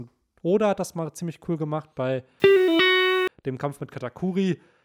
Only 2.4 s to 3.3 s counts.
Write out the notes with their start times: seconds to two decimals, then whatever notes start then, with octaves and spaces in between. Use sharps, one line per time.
2.44 G4
2.56 F#4
2.68 E4
2.79 F#4